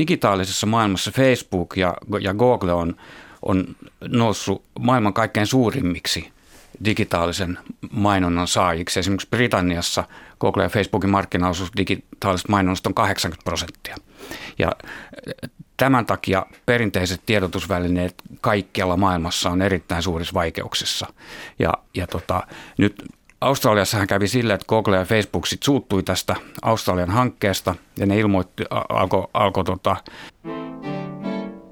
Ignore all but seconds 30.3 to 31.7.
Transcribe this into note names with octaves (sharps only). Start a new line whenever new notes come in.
E3 A3 C4
D3 F#3 A3 D4 G4
G3 A#3 C#4 E4 A4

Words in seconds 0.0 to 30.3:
digitaalisessa maailmassa Facebook ja, ja Google on, on noussut maailman kaikkein suurimmiksi digitaalisen mainonnan saajiksi. Esimerkiksi Britanniassa Google ja Facebookin markkinaosuus digitaalisesta mainonnasta on 80 prosenttia. Ja tämän takia perinteiset tiedotusvälineet kaikkialla maailmassa on erittäin suurissa vaikeuksissa. Ja, ja tota, nyt Australiassahan kävi sillä, että Google ja Facebook sit suuttui tästä Australian hankkeesta ja ne ilmoitti, alkoi alko, tota,